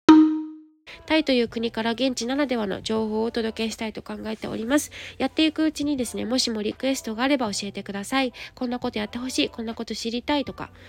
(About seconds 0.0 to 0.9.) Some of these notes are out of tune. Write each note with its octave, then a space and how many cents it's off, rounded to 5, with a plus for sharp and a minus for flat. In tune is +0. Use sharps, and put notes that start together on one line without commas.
D#4 +0